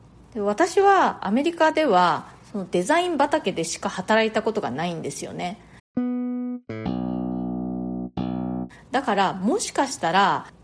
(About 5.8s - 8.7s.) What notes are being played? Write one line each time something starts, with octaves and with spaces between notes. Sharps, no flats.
B3
A2
B1
B1